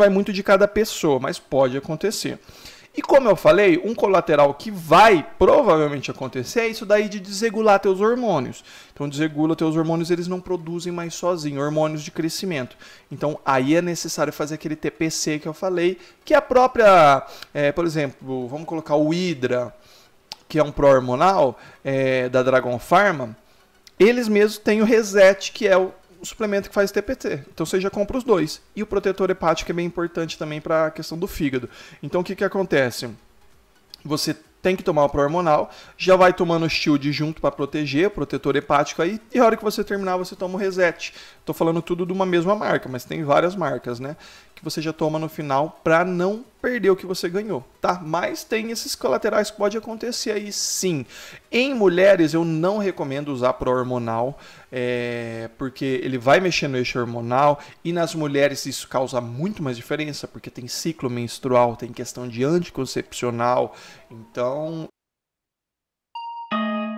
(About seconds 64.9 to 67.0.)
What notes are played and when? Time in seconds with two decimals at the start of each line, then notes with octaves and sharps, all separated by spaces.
66.15 A#5
66.52 A3 G#4 D#5 D#6